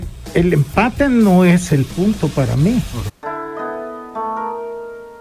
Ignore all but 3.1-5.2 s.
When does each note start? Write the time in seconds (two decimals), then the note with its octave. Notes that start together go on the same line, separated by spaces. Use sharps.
3.23 D3 E4
3.57 B3 D#5
4.15 A3
4.36 A#4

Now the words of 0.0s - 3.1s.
el empate no es el punto para mí.